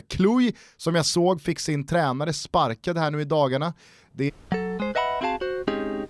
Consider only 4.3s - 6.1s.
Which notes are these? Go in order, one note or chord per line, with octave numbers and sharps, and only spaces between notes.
F#3 A4
G#3 C5
B4 D#5 E5 F#5 A5 B5
C4 E4 F#4 G#4 F5 A5
F#4 C5
G#3 C4 C#4 D#4 G4 G#4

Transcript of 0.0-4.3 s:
Cluj, som jag såg fick sin tränare sparkad här nu i dagarna. Det